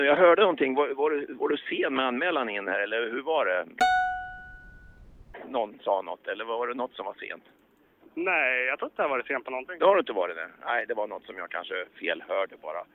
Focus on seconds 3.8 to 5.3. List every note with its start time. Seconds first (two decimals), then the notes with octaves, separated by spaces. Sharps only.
3.81 F#5